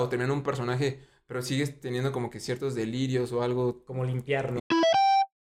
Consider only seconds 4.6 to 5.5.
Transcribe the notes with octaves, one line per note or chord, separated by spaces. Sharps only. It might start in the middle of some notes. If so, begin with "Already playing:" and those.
E4
E5
G5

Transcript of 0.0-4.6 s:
o terminar un personaje, pero sigues teniendo como que ciertos delirios o algo. Como limpiar, ¿no?